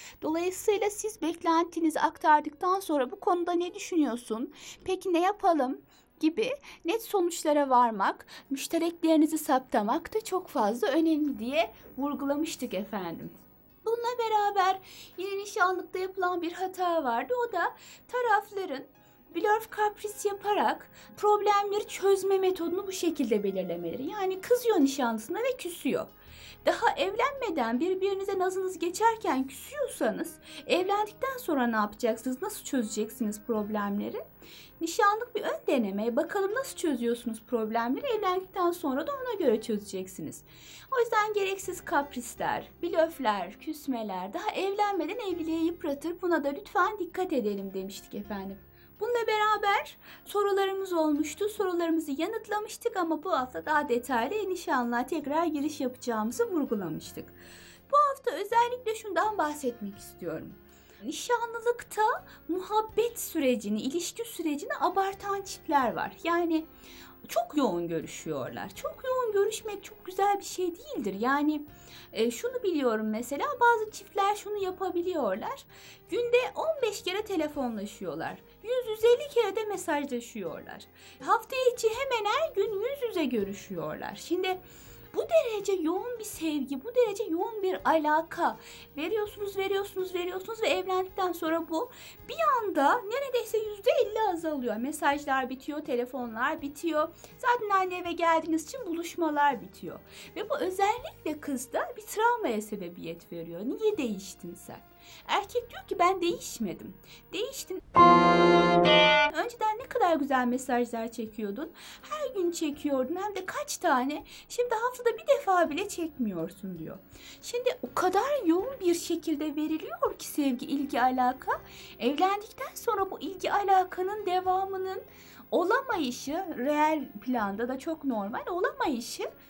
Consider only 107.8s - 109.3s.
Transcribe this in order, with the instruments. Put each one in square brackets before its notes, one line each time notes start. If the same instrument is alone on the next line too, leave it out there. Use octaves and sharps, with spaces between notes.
[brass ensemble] E2 F3 [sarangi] F4 [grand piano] C6
[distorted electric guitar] D4 [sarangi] D#5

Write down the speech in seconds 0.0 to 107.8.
Dolayısıyla siz beklentinizi aktardıktan sonra bu konuda ne düşünüyorsun? Peki ne yapalım? gibi net sonuçlara varmak, müştereklerinizi saptamak da çok fazla önemli diye vurgulamıştık efendim. Bununla beraber yine nişanlıkta yapılan bir hata vardı. O da tarafların blöf kapris yaparak problemleri çözme metodunu bu şekilde belirlemeleri. Yani kızıyor nişanlısına ve küsüyor. Daha evlenmeden birbirinize nazınız geçerken küsüyorsanız evlendikten sonra ne yapacaksınız? Nasıl çözeceksiniz problemleri? Nişanlık bir ön deneme. Bakalım nasıl çözüyorsunuz problemleri. Evlendikten sonra da ona göre çözeceksiniz. O yüzden gereksiz kaprisler, blöfler, küsmeler daha evlenmeden evliliği yıpratır. Buna da lütfen dikkat edelim demiştik efendim. Bununla beraber sorularımız olmuştu. Sorularımızı yanıtlamıştık ama bu hafta daha detaylı nişanlığa tekrar giriş yapacağımızı vurgulamıştık. Bu hafta özellikle şundan bahsetmek istiyorum. nişanlılıkta muhabbet sürecini, ilişki sürecini abartan çiftler var. Yani çok yoğun görüşüyorlar. Çok yoğun görüşmek çok güzel bir şey değildir. Yani e, şunu biliyorum mesela bazı çiftler şunu yapabiliyorlar. Günde 15 kere telefonlaşıyorlar. 100-150 kere de mesajlaşıyorlar. Hafta içi hemen her gün yüz yüze görüşüyorlar. Şimdi bu derece yoğun bir sevgi, bu derece yoğun bir alaka veriyorsunuz, veriyorsunuz, veriyorsunuz ve evlendikten sonra bu bir anda neredeyse yüzde elli azalıyor. Mesajlar bitiyor, telefonlar bitiyor. Zaten anne eve geldiğiniz için buluşmalar bitiyor. Ve bu özellikle kızda bir travmaya sebebiyet veriyor. Niye değiştin sen? Erkek diyor ki ben değişmedim. Değiştin.